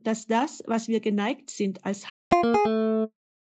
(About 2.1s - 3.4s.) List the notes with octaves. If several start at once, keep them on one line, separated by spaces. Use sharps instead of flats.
F4
A#3
G#4
A3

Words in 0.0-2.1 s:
dass das, was wir geneigt sind, als